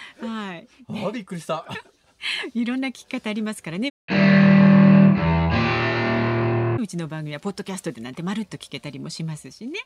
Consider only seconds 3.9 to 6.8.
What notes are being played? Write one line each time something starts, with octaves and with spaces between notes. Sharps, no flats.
D#3 G3
E2
A#2 G4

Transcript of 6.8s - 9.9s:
うちの番組はポッドキャストでなんてまるっと聞けたりもしますしね。